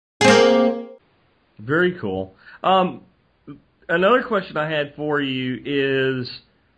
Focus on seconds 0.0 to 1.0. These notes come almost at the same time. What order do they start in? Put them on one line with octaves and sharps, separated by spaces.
G#4 C4 A#3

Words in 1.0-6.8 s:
Very cool. Um, another question I had for you is,